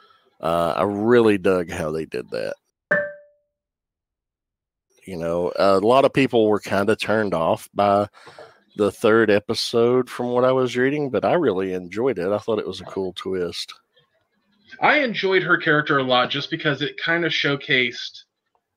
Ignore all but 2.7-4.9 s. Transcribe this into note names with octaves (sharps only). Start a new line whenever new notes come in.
D5 G6 A6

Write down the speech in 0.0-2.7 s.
Uh, I really dug how they did that.